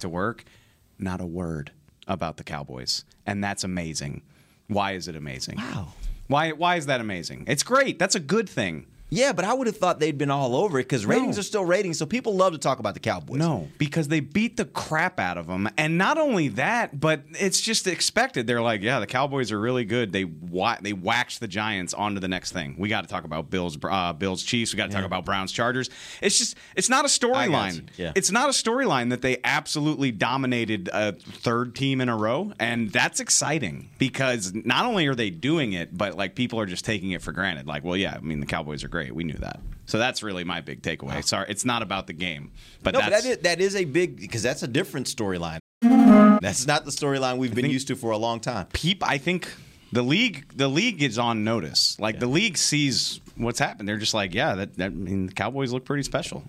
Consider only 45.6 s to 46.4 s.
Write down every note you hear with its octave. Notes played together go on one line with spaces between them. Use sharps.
A#3
C4
A#3
G#3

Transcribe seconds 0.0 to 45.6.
to work. Not a word about the Cowboys, and that's amazing. Why is it amazing? Wow. Why why is that amazing? It's great. That's a good thing. Yeah, but I would have thought they'd been all over it because ratings No. are still ratings, so people love to talk about the Cowboys. No, because they beat the crap out of them, and not only that, but it's just expected. They're like, yeah, the Cowboys are really good. They wa- they waxed the Giants onto the next thing. We got to talk about Bills, uh, Bills, Chiefs. We got to talk about Browns, Chargers. It's just, it's not a storyline. Yeah. It's not a storyline that they absolutely dominated a third team in a row, and that's exciting because not only are they doing it, but like people are just taking it for granted. Like, well, yeah, I mean, the Cowboys are great. We knew that. So that's really my big takeaway. Sorry, it's not about the game, but No, but that's that is, that is a big because that's a different storyline.